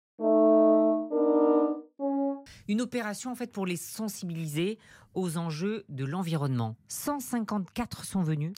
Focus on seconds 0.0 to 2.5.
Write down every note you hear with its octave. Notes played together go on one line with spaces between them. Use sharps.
A3 D#4
B3 D4 D#4 A#4
C#4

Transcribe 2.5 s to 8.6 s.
Une opération en fait pour les sensibiliser aux enjeux de l'environnement. 154 sont venus.